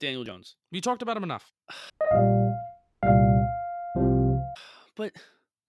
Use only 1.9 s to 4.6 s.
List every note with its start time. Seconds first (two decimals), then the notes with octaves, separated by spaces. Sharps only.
2.01 D#5
2.11 A#1 A#2 G3 F5
3.03 C2 A#2 G3 F5
3.95 C2 C3 F3